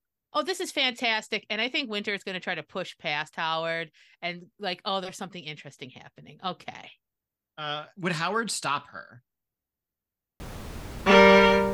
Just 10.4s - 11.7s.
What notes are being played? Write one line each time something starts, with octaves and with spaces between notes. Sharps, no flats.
G3 A#4